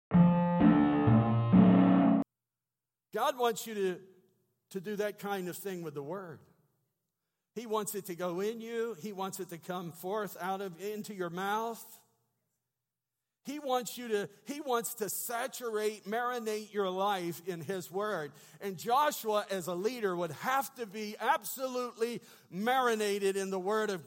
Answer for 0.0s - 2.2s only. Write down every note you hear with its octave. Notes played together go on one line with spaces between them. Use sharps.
F3
A3 D4
A#2
F#3 A3 C#4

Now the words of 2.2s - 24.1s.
God wants you to, to do that kind of thing with the Word. He wants it to go in you, He wants it to come forth out of into your mouth. He wants you to, he wants to saturate, marinate your life in his word. And Joshua, as a leader, would have to be absolutely marinated in the word of